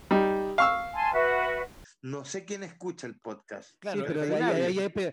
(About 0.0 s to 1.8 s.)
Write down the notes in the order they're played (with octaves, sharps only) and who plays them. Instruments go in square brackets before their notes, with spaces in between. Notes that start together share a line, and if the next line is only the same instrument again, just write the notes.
[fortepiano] G3 D#4
F5 C#6 E6
[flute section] G#5 A5 C6
F#4 B4 E5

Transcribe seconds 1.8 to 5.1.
no sé quién escucha el podcast. Claro, sí, pero, ahí, ahí, hay,